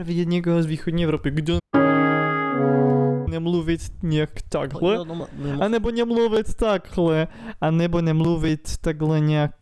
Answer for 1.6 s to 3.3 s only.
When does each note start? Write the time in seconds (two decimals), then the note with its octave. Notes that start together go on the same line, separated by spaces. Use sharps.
1.74 D#3 C#4 G#4
2.52 C#3 B3